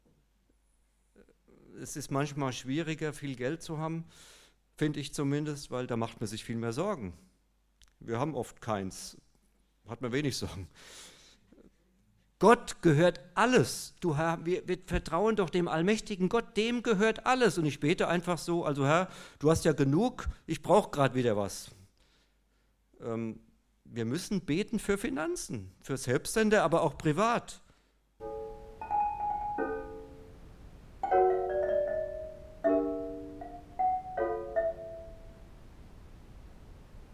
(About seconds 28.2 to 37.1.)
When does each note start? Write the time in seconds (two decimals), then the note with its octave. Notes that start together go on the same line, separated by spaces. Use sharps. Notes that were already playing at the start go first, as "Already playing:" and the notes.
Already playing: E4 A4 C#5 G#5
28.81 A5
28.91 G#5
29.00 A5
29.20 G#5
29.30 G5
29.41 G#5
29.58 C#4 E4 A4 C5
31.03 G5
31.11 F#4 A#4 C#5 F#5
31.30 F5
31.50 D5
31.63 D#5
31.69 D5
31.88 D#5
32.64 D4 G4 A#4 E5
33.41 F5
33.79 F#5
34.17 F4 A4 C#5 F5
34.56 E5